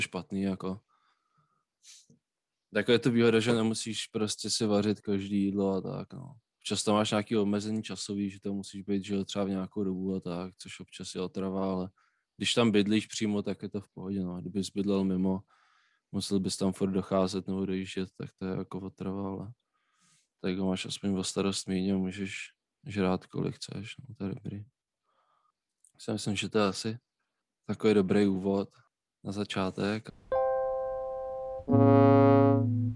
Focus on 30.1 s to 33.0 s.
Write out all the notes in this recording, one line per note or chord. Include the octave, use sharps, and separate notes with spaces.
C5 E5 G5
A2 C#3 B3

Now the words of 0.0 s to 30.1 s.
špatný, jako. Tak je to výhoda, že nemusíš prostě si vařit každý jídlo a tak, no. Často máš nějaký omezení časový, že to musíš být, že třeba v nějakou dobu a tak, což občas je otrava, ale když tam bydlíš přímo, tak je to v pohodě, no. Kdybys bydlel mimo, musel bys tam furt docházet nebo dojíždět, tak to je jako otrava, ale tak ho máš aspoň o starost méně, můžeš žrát kolik chceš, no to je dobrý. Já myslím, že to je asi takový dobrý úvod na začátek